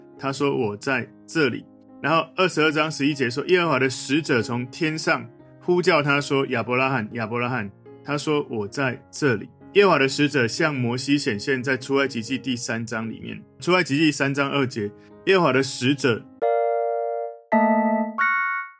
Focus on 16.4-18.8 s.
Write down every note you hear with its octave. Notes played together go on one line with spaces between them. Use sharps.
A#4 D5 F5
A3 A#3 D#5 E5 A5 B6
C#6 F6 F#6 A#6 C#7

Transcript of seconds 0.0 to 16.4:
他说：“我在这里。”然后二十二章十一节说，耶和华的使者从天上呼叫他说：“亚伯拉罕，亚伯拉罕。”他说：“我在这里。”耶和华的使者向摩西显现，在出埃及记第三章里面。出埃及记三章二节，耶和华的使者